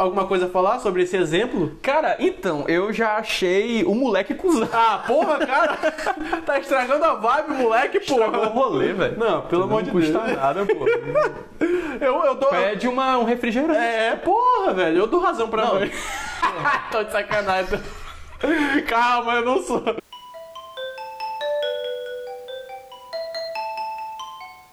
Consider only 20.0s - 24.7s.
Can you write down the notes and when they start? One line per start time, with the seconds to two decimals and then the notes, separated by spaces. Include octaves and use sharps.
20.13 B5
20.34 E5
20.55 C6
20.77 C5
20.98 A5
21.20 A5
21.41 D5
21.63 B4
21.84 B4
22.06 B4
22.27 G5
22.48 C5
22.69 G5
22.92 B5
23.13 E5
23.35 E5
23.55 A5
23.77 A5
23.98 A5
24.19 C6
24.41 F#5